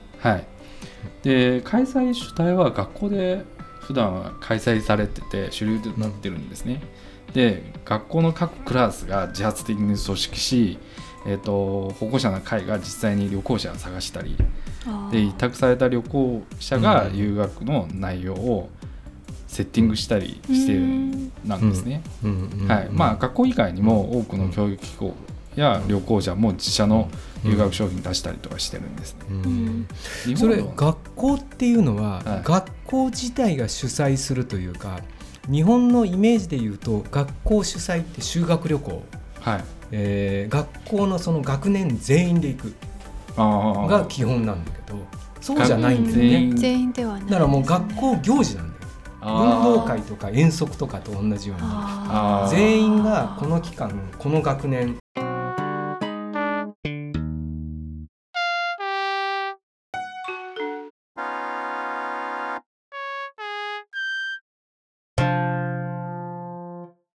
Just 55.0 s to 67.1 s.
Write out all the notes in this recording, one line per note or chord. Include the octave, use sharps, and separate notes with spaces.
B1 C4 F#4
D3 G3
G#3 D#4 B5
D4
D3
D#2
F5
G4
F#5
F#4 C#6
D4 A4
B3 C#4 D#4 F4 F5
C#5
G#4
G6
C3 F3 D4